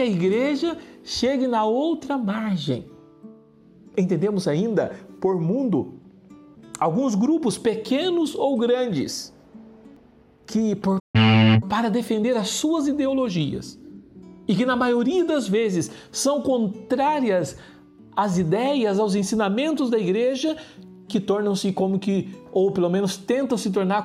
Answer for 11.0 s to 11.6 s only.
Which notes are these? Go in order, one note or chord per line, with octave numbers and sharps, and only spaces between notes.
A2